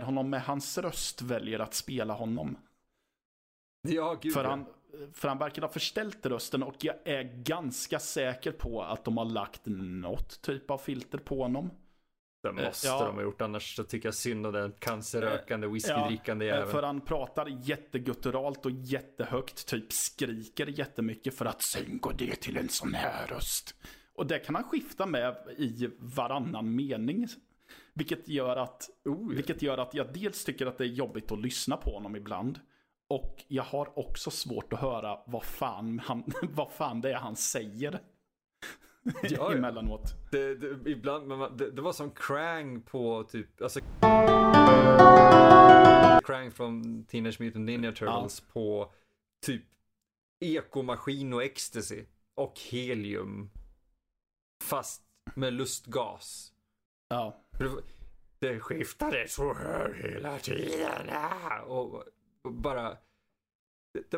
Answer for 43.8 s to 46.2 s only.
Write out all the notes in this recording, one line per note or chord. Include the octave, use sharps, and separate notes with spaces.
A3
G4
D4
C3
F#4
G#4
E4
F#4
F#5
E4
B3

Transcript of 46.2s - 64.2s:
Krang från Teenage Mutant Ninja Turtles ja. på typ ekomaskin och ecstasy. Och helium. Fast med lustgas. Ja. Det skiftade så här hela tiden. Och bara det,